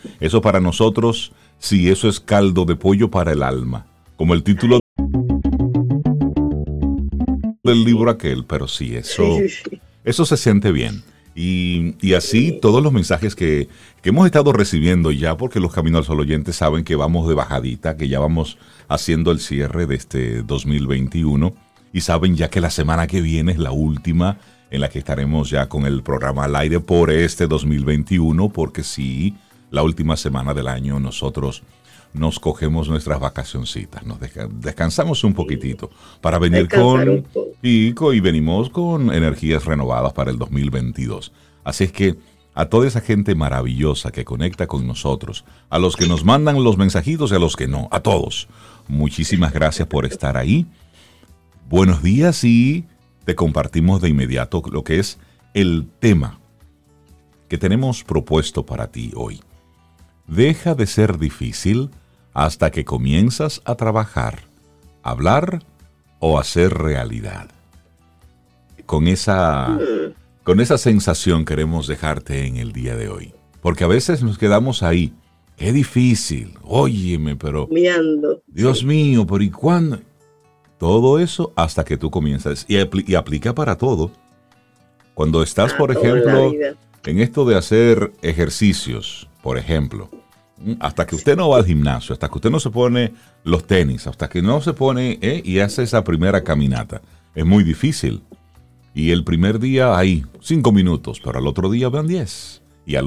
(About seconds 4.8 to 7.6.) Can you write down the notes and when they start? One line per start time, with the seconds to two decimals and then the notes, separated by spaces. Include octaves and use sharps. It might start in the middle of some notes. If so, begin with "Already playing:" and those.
4.98 C#2 C#4
5.14 B2 C4
5.29 C#2 C#4
5.44 C#2 C#4
5.52 C4
5.59 B2 C#4
5.75 B2 D4
5.90 D3 C#4
6.05 D3 B3
6.21 D2 C#4
6.36 D2 D4
6.51 D2
6.67 D2
6.82 C#2 C#4
6.98 C#2
7.12 C#2
7.20 B3
7.28 C#2 C4
7.44 A3